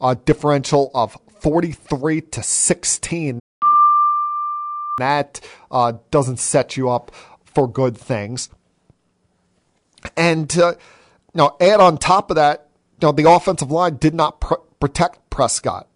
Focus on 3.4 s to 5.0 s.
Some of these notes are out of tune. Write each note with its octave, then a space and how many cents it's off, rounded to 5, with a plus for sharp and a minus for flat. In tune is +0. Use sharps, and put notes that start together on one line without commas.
D6 +15